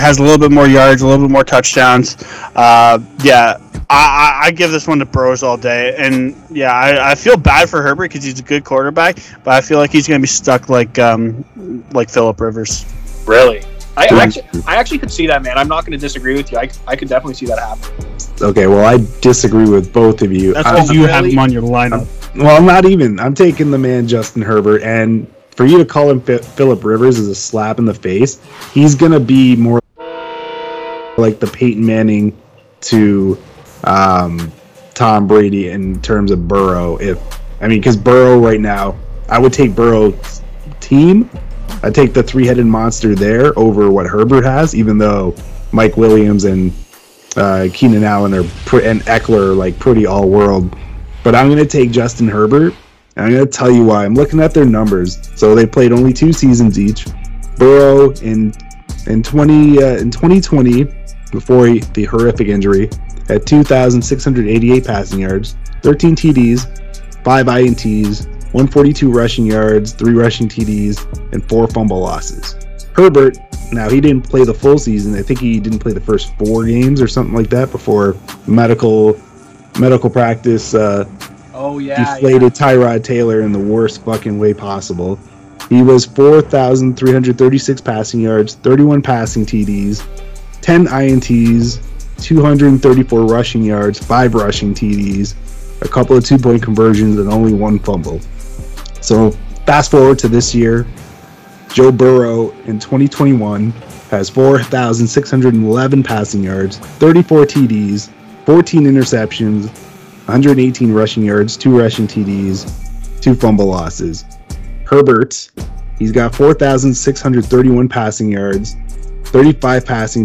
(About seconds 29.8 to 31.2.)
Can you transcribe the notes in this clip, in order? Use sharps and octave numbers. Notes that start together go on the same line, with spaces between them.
E4 A#4 B4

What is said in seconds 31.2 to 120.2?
like the Peyton Manning to um, Tom Brady in terms of Burrow. If I mean, because Burrow right now, I would take Burrow's team, I take the three-headed monster there over what Herbert has. Even though Mike Williams and uh, Keenan Allen are and Ekeler are like pretty all-world, but I'm gonna take Justin Herbert. And I'm gonna tell you why. I'm looking at their numbers. So they played only two seasons each. Burrow in in 20 uh, in 2020 before he, the horrific injury had 2,688 passing yards, 13 TDs, five INTs, 142 rushing yards, three rushing TDs, and four fumble losses. Herbert, now he didn't play the full season. I think he didn't play the first four games or something like that before medical medical practice uh, Oh yeah. deflated Tyrod Taylor in the worst fucking way possible. He was 4,336 passing yards, 31 passing TDs, 10 INTs, 234 rushing yards, 5 rushing TDs, a couple of two point conversions, and only one fumble. So, fast forward to this year, Joe Burrow in 2021 has 4,611 passing yards, 34 TDs, 14 interceptions, 118 rushing yards, two rushing TDs, two fumble losses. Herbert, he's got 4,631 passing yards, 35 passing